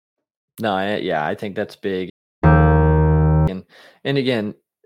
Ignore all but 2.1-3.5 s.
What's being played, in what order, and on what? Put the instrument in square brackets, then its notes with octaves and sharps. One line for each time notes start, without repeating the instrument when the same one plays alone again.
[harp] D#2